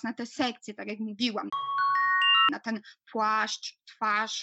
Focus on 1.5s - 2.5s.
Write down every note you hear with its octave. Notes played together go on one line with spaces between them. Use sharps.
C#6
F#6
A#6
F7
E6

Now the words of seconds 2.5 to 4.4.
na ten płaszcz, twarz,